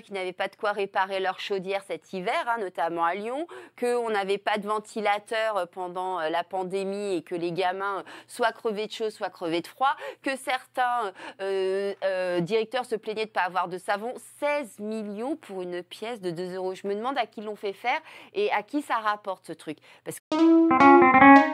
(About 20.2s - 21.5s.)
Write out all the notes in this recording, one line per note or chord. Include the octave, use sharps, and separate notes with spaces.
D#4
E4
C4
C#4 F4
C4
C4
C#4
D#4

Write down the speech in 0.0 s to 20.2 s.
qui n'avaient pas de quoi réparer leur chaudière cet hiver, hein, notamment à Lyon, qu'on n'avait pas de ventilateur euh, pendant euh, la pandémie et que les gamins soit crevaient de chaud, soit crevaient de froid, que certains euh, euh, directeurs se plaignaient de pas avoir de savon. 16 millions pour une pièce de 2 euros. Je me demande à qui l'ont fait faire et à qui ça rapporte ce truc. Parce